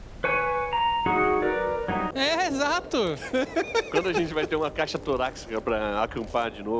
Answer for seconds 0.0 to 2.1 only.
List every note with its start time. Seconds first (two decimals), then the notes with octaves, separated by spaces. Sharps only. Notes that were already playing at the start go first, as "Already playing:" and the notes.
0.24 B4 C#5 G#5
0.73 A#5
1.06 F#3 D#4 F#4 G#4
1.42 A#4 B4 D5
1.88 F#3 G3 D#4